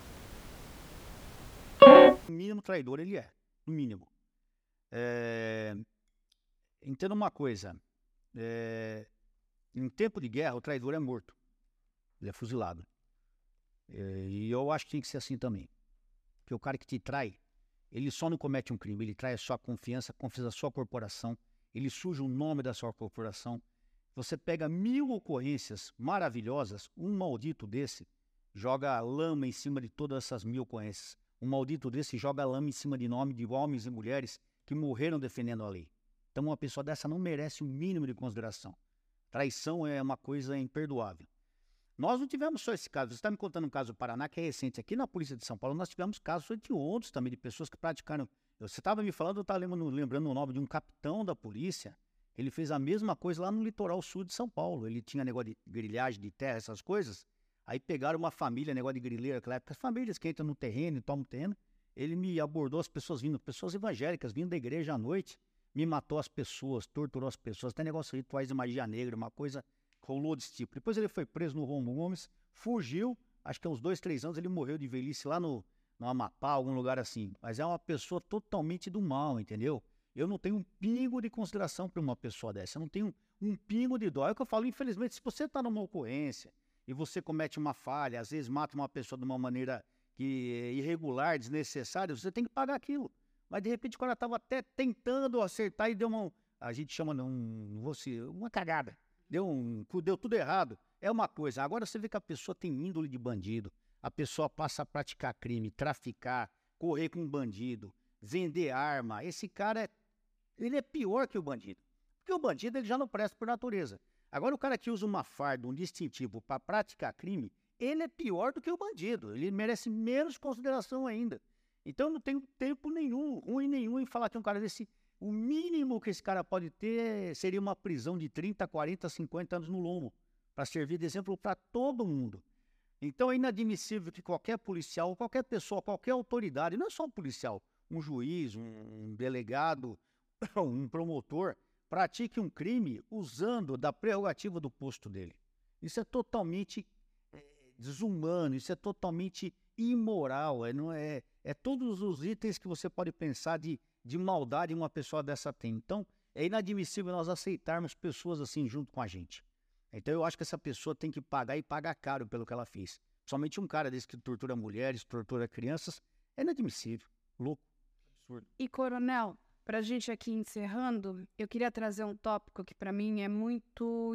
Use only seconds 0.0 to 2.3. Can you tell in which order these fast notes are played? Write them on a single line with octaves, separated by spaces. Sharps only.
C#5 C4 D4 F#4